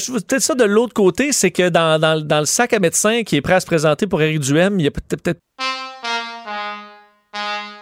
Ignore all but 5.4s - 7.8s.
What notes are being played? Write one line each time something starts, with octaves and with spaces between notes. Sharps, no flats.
C4
A#3
G#3
G#3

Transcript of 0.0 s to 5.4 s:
je peut-être ça de l'autre côté, c'est que dans, dans, dans, le sac à médecin qui est prêt à se présenter pour Éric Duhem, il n'y a peut-être